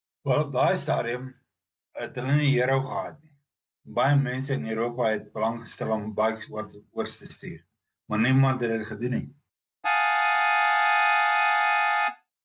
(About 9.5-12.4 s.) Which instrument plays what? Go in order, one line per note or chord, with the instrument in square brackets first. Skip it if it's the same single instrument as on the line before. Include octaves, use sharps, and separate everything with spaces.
[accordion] F5 F#5 G#5 A5 D#6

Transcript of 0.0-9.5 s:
Wel, daai stadium het hulle nie hierou gehad nie. Baie mense in Europa het belang gestel om bikes oor oor te stuur, maar niemand het dit gedoen nie.